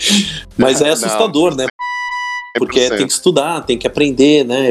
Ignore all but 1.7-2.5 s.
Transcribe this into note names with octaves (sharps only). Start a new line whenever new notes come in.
B5
B5